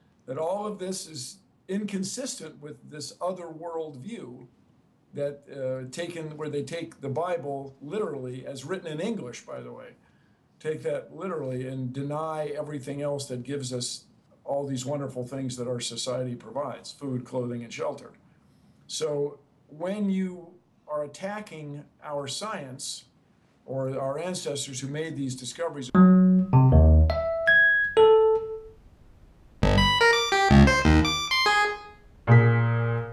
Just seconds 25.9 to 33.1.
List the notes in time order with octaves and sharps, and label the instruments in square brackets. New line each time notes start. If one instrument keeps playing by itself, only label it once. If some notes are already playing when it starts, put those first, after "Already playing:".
[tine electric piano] F#3
C3
D#2
E5
G#6
A4
[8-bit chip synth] G1
B5
A#4
D6
G4
C#2
C5
D#2
D6
C6
G#4
[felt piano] A#2 G#4 B6